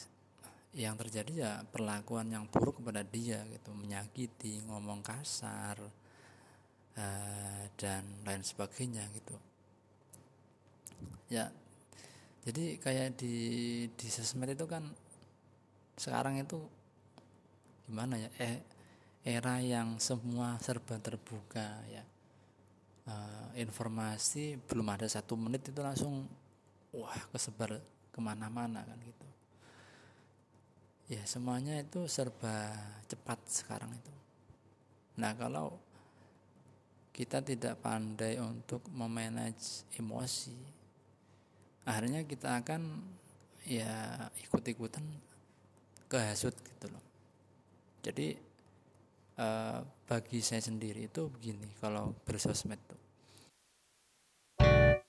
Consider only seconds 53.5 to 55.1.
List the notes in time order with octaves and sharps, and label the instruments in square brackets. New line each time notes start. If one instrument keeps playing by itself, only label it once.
[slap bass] B1 G#2 D3 [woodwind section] F#4 D5